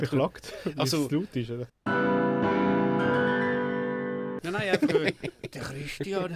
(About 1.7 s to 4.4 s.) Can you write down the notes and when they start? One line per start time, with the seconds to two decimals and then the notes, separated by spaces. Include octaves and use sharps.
1.86 C#3 E3 G3 B3 E6 F#6
2.42 C#3 E3 G3 B3
2.99 G2 D3 G3 B3 F6 G6
3.14 F#6 G#6
3.27 G6 A6
3.41 A6 B6